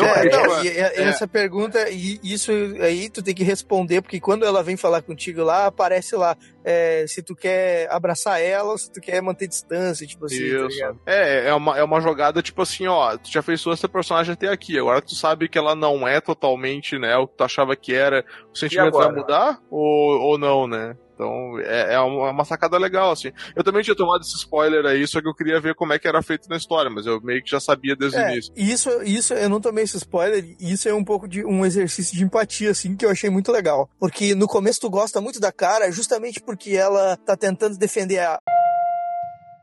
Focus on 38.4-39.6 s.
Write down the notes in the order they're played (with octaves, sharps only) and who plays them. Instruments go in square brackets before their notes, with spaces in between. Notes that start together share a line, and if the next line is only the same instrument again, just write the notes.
[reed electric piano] F5